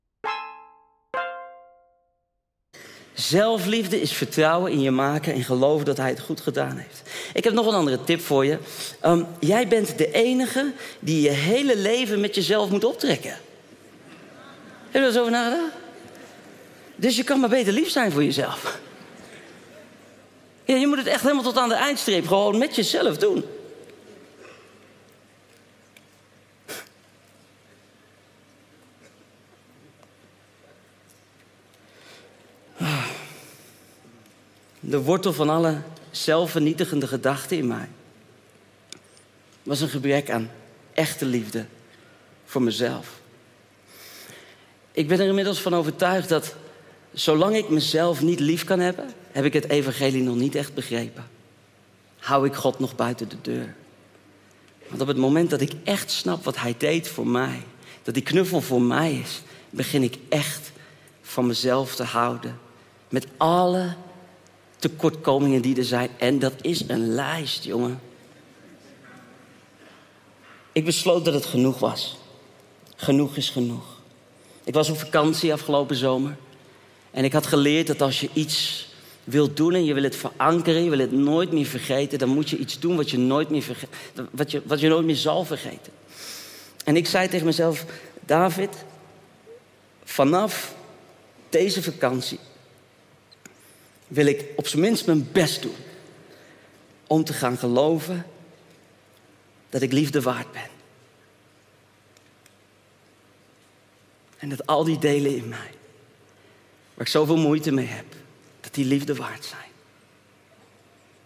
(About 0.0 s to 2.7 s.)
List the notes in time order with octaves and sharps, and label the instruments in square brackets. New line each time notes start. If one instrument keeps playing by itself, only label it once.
[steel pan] A4 G#5 C6 E6
C5 F5